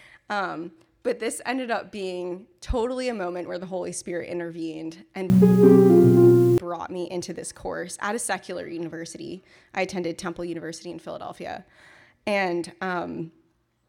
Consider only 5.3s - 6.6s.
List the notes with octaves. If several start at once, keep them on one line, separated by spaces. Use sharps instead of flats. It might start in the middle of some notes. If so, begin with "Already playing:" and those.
Already playing: B2 F#3
G#4
C4 G4
F4
B2
F4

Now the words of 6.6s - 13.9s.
brought me into this course at a secular university. I attended Temple University in Philadelphia. And um,